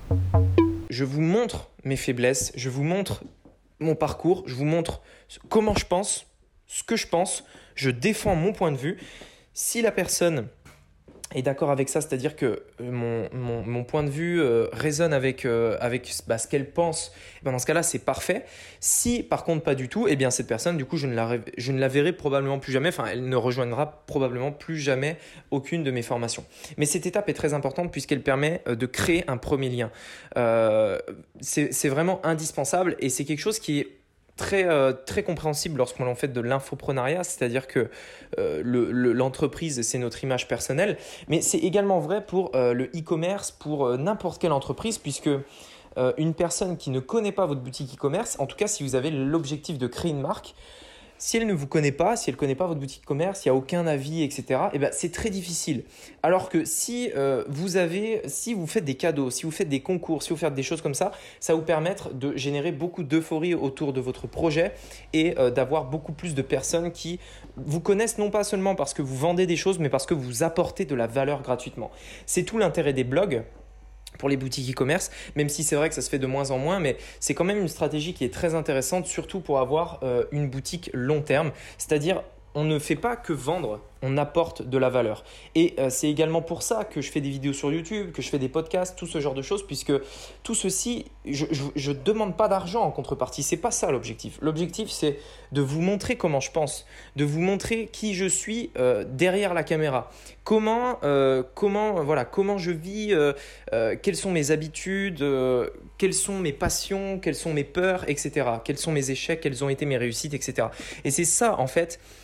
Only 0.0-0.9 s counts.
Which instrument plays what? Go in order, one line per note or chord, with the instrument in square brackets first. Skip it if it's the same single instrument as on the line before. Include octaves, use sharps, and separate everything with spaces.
[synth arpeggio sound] F#2
F#2
E4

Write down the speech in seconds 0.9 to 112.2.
Je vous montre mes faiblesses, je vous montre mon parcours, je vous montre comment je pense, ce que je pense, je défends mon point de vue. Si la personne est d'accord avec ça, c'est-à-dire que mon, mon, mon, point de vue résonne avec, avec bah, ce qu'elle pense, eh ben dans ce cas-là, c'est parfait. Si par contre pas du tout, eh bien cette personne, du coup, je ne, la, je ne la verrai probablement plus jamais, enfin, elle ne rejoindra probablement plus jamais aucune de mes formations. Mais cette étape est très importante puisqu'elle permet de créer un premier lien. Euh, c'est vraiment indispensable et c'est quelque chose qui est très, euh, très compréhensible lorsqu'on en fait de l'infoprenariat, c'est-à-dire que euh, l'entreprise, c'est notre image personnelle, mais c'est également vrai pour euh, le e-commerce, pour n'importe quelle entreprise, puisque une personne qui ne connaît pas votre boutique e-commerce, en tout cas si vous avez l'objectif de créer une marque, si elle ne vous connaît pas, si elle ne connaît pas votre boutique de commerce, il n'y a aucun avis, etc., eh ben, c'est très difficile. Alors que si euh, vous avez, si vous faites des cadeaux, si vous faites des concours, si vous faites des choses comme ça, ça va vous permettre de générer beaucoup d'euphorie autour de votre projet et euh, d'avoir beaucoup plus de personnes qui vous connaissent non pas seulement parce que vous vendez des choses, mais parce que vous apportez de la valeur gratuitement. C'est tout l'intérêt des blogs pour les boutiques e-commerce, même si c'est vrai que ça se fait de moins en moins, mais c'est quand même une stratégie qui est très intéressante, surtout pour avoir euh, une boutique long terme, c'est-à-dire on ne fait pas que vendre, on apporte de la valeur. Et euh, c'est également pour ça que je fais des vidéos sur YouTube, que je fais des podcasts, tout ce genre de choses, puisque tout ceci, je ne demande pas d'argent en contrepartie. C'est pas ça l'objectif. L'objectif, c'est de vous montrer comment je pense, de vous montrer qui je suis euh, derrière la caméra, comment, euh, comment, voilà, comment je vis, quelles sont mes habitudes, quelles sont mes passions, quelles sont mes peurs, etc. Quels sont mes échecs, quelles ont été mes réussites, etc. Et c'est ça, en fait,